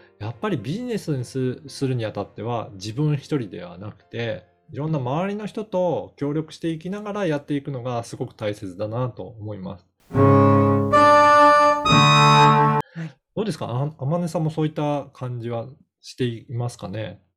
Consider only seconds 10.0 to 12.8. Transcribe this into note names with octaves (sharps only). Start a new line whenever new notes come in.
G#2 C#3
D4 D5
D3 A3 D#6